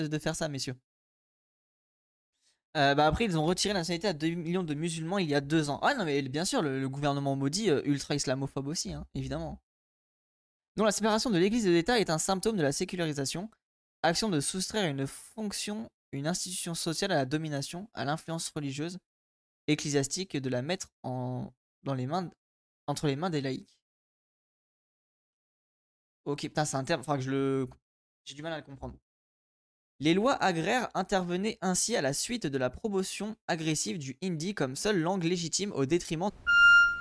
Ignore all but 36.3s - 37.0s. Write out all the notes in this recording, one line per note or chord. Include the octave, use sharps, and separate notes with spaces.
F6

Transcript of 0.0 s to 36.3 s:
de faire ça, messieurs. Euh, bah après, ils ont retiré la nationalité à 2 millions de musulmans il y a deux ans. Ah non, mais bien sûr, le, gouvernement maudit, euh, ultra-islamophobe aussi, hein, évidemment. Donc la séparation de l'Église et de l'État est un symptôme de la sécularisation, action de soustraire une fonction une institution sociale à la domination, à l'influence religieuse, ecclésiastique, de la mettre en, dans les mains, entre les mains des laïcs. Ok, putain, c'est un terme, que je le. J'ai du mal à le comprendre. Les lois agraires intervenaient ainsi à la suite de la promotion agressive du hindi comme seule langue légitime au détriment